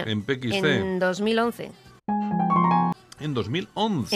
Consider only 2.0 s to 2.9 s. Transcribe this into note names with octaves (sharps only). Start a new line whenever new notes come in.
G#3 G#5
F3 G#5
G5
C#6
F3 C6
A#5
G#5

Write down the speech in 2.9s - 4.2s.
En 2011.